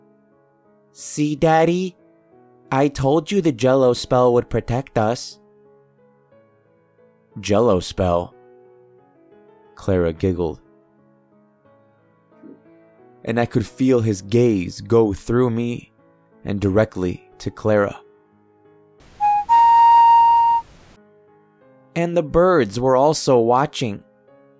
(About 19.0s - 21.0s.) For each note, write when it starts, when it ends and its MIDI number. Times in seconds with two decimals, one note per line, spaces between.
19.21 19.39 80
19.49 20.57 82